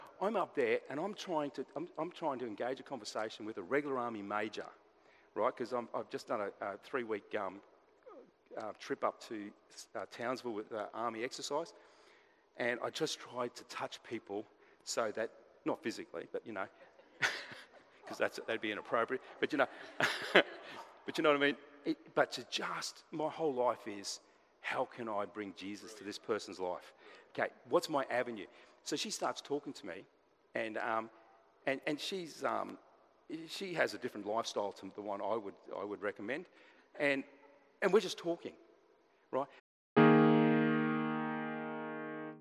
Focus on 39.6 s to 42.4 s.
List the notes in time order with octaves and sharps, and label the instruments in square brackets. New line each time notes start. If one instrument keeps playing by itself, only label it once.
[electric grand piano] D#3 A#3 G#4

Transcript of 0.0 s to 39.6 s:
I'm up there and I'm trying to I'm, I'm, trying to engage a conversation with a regular army major, right? Because I've just done a, a three-week um, uh, trip up to uh, Townsville with uh, army exercise. And I just tried to touch people so that, not physically, but you know, because that'd be inappropriate, but you know, but you know what I mean? It, but to just, my whole life is, how can I bring Jesus to this person's life? Okay, what's my avenue? So she starts talking to me, and, um, and, and she's, um, she has a different lifestyle to the one I would, I would recommend. And, and we're just talking, right?